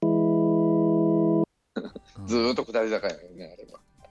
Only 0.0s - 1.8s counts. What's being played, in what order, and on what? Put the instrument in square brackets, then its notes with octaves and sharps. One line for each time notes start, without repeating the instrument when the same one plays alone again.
[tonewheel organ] E3 G#3 E4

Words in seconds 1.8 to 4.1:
うん ずーっと下り坂やよね、あれは。